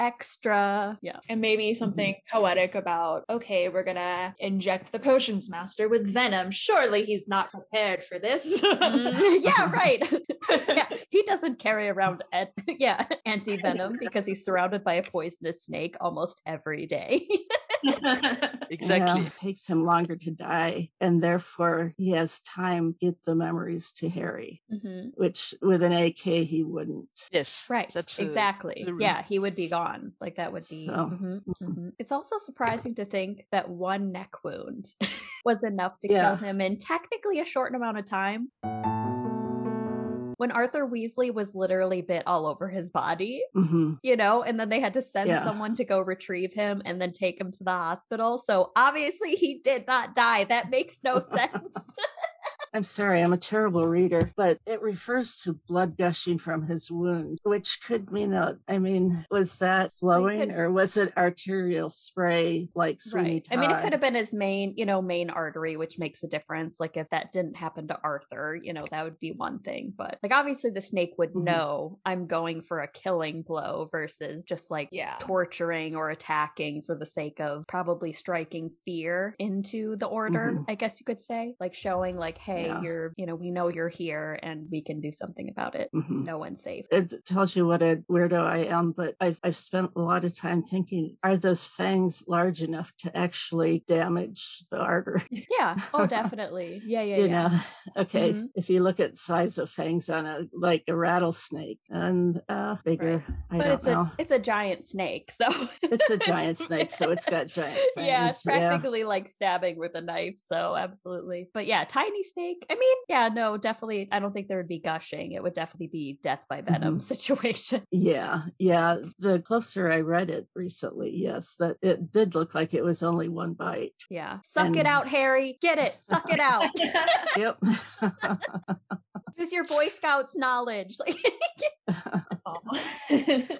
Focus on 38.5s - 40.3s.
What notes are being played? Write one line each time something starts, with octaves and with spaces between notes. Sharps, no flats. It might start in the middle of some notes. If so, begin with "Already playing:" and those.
A2 F#5
A2 A5
B2
A3
B2
A3
B2
B2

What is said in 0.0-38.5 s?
extra. Yeah. And maybe something poetic about, okay, we're gonna inject the potions master with venom. Surely he's not prepared for this. Mm, yeah, right. yeah, he doesn't carry around ed- yeah anti venom because he's surrounded by a poisonous snake almost every day. Exactly. Yeah, it takes him longer to die, and therefore he has time to get the memories to Harry, Mhm. which with an AK he wouldn't. Yes. Right, That's exactly. the- yeah, he would be gone. Like that would be. So, mhm, mhm. It's also surprising to think that one neck wound was enough to Yeah. kill him in technically a short amount of time.